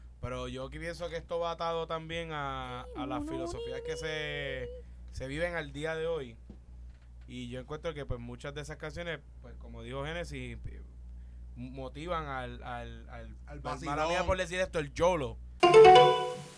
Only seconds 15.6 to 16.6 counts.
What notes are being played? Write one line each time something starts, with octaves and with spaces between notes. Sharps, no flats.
F4
A4
F#4
B4